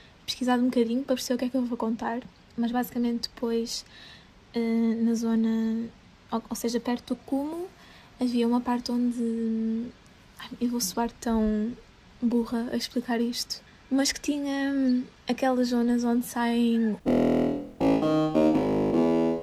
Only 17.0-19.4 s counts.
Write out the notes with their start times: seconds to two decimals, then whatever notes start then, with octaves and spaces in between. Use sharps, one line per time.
17.06 E1
17.80 A1
18.02 D#3
18.34 D#2
18.54 G#1
18.92 E2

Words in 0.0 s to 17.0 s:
pesquisado um bocadinho para perceber o que é que eu vou contar. Mas basicamente depois, uh, na zona, ou, ou seja, perto do cume, havia uma parte onde eu vou soar tão burra a explicar isto, mas que tinha hum, aquelas zonas onde saem